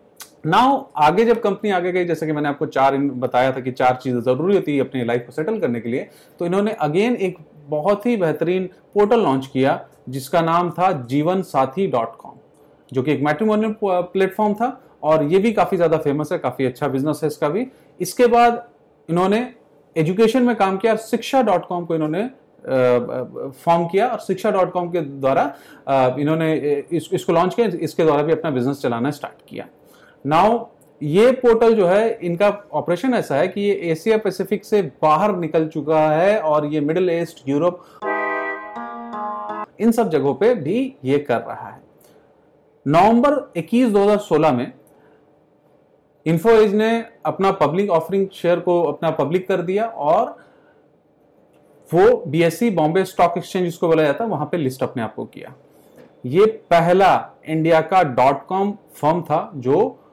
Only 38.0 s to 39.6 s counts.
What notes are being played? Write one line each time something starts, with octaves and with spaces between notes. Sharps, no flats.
G#3 D#4 G4 B4 E5
A#3
G#3
G#3 E4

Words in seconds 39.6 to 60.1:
इन सब जगहों पे भी ये कर रहा है। नवंबर 21 2016 में इन्फोएज ने अपना पब्लिक ऑफरिंग शेयर को अपना पब्लिक कर दिया और वो बीएससी बॉम्बे स्टॉक एक्सचेंज जिसको बोला जाता है, वहाँ पे लिस्ट अपने आप को किया। ये पहला इंडिया का डॉट कॉम फर्म था जो